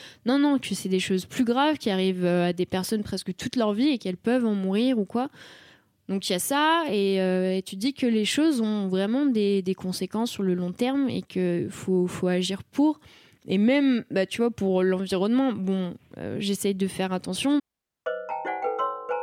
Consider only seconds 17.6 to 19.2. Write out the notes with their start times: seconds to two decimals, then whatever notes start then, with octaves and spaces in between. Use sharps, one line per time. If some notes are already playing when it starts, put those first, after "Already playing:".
18.06 B4 C5 D#5 D6
18.29 G5 A5 A#5
18.45 E4 G4 C5 D5 F#5 G#5
18.62 A4 B4 G5
18.79 C#5 C6 E6
19.09 B4 C5 G#5 A#5